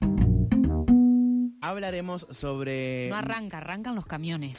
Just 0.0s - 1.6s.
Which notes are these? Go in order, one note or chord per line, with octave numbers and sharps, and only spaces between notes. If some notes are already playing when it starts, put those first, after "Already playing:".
G2 D#3
A#1 F#2
A3 C4
D#2
B3